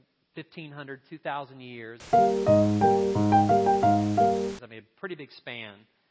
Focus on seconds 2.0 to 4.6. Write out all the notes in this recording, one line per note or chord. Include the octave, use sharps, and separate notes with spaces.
G3 A#3 F5
G#2 D#5
G3 A#3 G5
G#2
G5
G3 A#3 F5
G5
G#2 F5
G3 A#3 F5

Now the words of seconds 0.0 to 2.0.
1,500, 2,000 years.